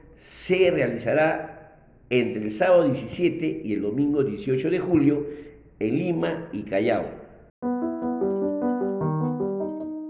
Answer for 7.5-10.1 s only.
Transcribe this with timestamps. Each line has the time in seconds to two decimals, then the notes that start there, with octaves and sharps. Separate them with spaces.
7.62 B3
7.82 E4
8.02 B3
8.21 G3
8.42 D4
8.62 B3
8.81 G3
9.01 D#3
9.21 B3
9.40 G3
9.60 D#4
9.80 D#4